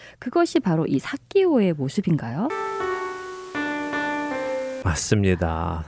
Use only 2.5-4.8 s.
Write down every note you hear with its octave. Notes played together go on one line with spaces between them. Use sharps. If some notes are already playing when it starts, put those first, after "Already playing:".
Already playing: G4 A4
F#4
D4
D4
C4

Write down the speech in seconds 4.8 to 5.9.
맞습니다.